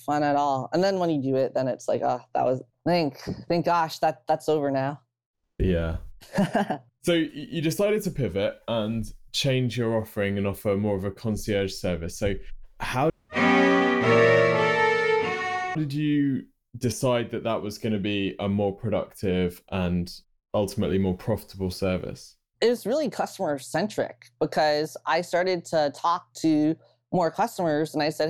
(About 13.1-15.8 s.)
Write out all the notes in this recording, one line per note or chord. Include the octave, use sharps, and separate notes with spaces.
F#3 B3 C#4 G4 B4 D#5
A#2 E3 A#4 C#5 D5 E5
A4 A#4
F#4